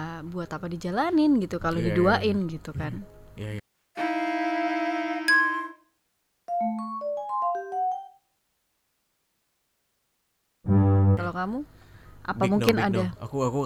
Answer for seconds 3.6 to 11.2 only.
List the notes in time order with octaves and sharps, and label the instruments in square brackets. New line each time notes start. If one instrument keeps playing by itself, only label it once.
[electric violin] D#4 E4 [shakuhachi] F5
[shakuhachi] C6 [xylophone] G#6
[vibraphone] F5
A3
C#6
D5
G#5
C6
F5
G4
F#5
G5
[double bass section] G2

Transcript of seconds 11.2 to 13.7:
Kalau kamu apa Big no, mungkin big ada? no. Aku aku